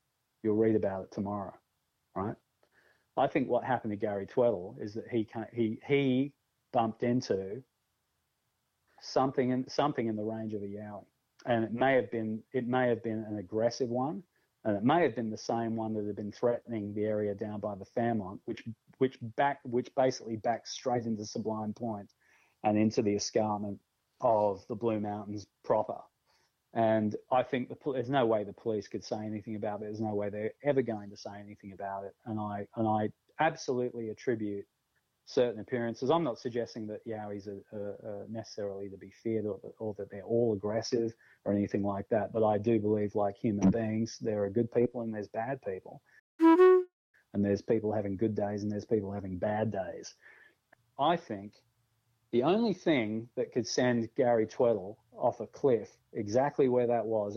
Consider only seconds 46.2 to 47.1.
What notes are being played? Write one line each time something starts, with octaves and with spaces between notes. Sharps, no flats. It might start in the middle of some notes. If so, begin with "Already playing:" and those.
E4
F#4